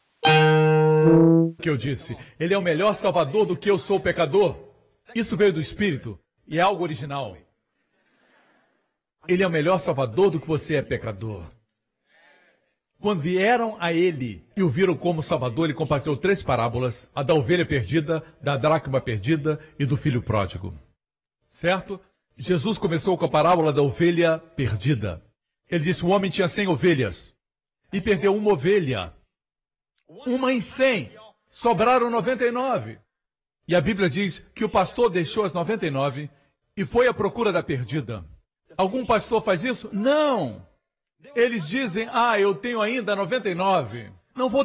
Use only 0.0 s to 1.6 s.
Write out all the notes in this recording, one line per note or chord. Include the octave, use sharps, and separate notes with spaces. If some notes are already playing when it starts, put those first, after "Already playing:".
D#3 D#4 A#4 G5
E3